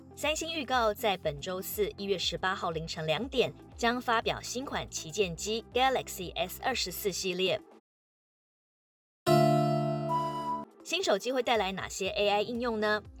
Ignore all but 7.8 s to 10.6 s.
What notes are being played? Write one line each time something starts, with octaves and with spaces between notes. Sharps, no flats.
D2 F4 E5
B5